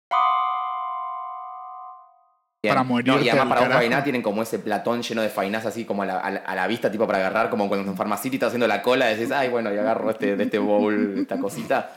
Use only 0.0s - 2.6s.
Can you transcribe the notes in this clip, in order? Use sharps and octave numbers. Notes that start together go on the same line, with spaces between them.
F5 F#5 B5 C6 D6 D#6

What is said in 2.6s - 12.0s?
estás para morir. No, y además para un fainá tienen como ese platón lleno de fainás así como a la, a la- a la vista, tipo para agarrar, como cuando en Pharmacity estás haciendo la cola decís, ay, bueno, y agarro este, de este bowl, esta cosita.